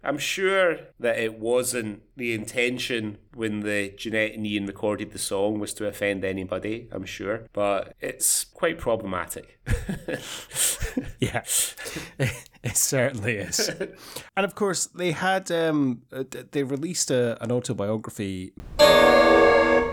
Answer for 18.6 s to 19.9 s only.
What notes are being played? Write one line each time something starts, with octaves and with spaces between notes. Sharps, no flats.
E2 A#3 D4 C#5 D#5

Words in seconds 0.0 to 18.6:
I'm sure that it wasn't the intention when the Jeanette and Ian recorded the song was to offend anybody, I'm sure, but it's quite problematic. Yeah, it certainly is. and of course, they had um, uh, they released a, an autobiography.